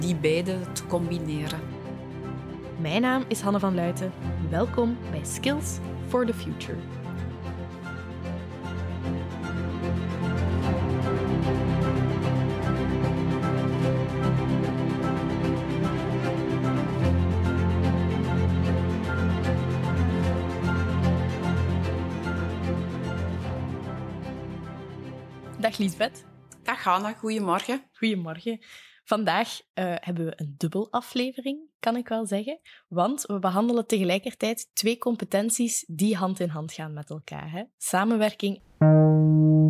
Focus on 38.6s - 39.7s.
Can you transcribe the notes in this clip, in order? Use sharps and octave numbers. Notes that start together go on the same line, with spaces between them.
D#3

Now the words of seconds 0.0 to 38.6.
die beide te combineren. Mijn naam is Hanne van Luiten. Welkom bij Skills for the Future. Dag Liesbeth. Dag Hanna, goedemorgen. Goedemorgen. Vandaag uh, hebben we een dubbel aflevering, kan ik wel zeggen. Want we behandelen tegelijkertijd twee competenties die hand in hand gaan met elkaar. Hè? Samenwerking